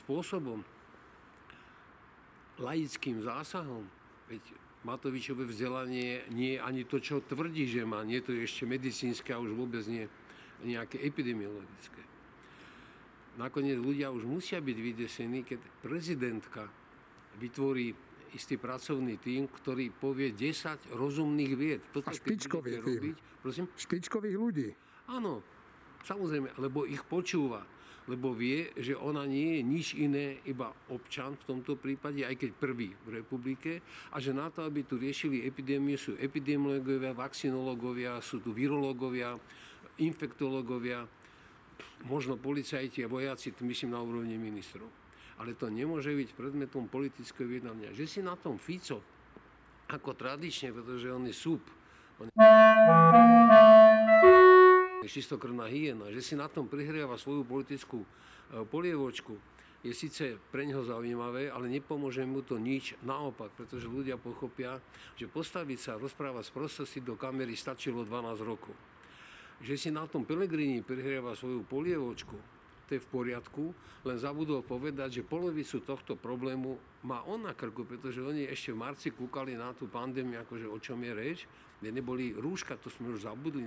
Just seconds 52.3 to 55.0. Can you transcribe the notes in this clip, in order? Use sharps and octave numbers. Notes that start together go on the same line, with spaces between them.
A3
E3
A#3
A3
E5
F#4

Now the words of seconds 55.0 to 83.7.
je čistokrvná hyena, že si na tom prihrieva svoju politickú e, polievočku, je síce pre neho zaujímavé, ale nepomôže mu to nič. Naopak, pretože ľudia pochopia, že postaviť sa a rozprávať z prostosti do kamery stačilo 12 rokov. Že si na tom Pelegrini prihrieva svoju polievočku, to je v poriadku, len zabudol povedať, že polovicu tohto problému má on na krku, pretože oni ešte v marci kúkali na tú pandémiu, akože o čom je reč, kde neboli rúška, to sme už zabudli,